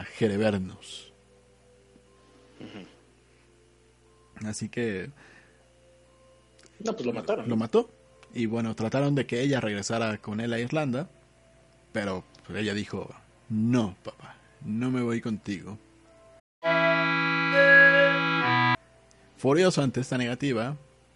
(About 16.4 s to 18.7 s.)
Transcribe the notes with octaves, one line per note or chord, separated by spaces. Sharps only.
E3 C#4 E4 E5
C#5
B2 B3 E4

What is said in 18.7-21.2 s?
Furioso ante esta negativa,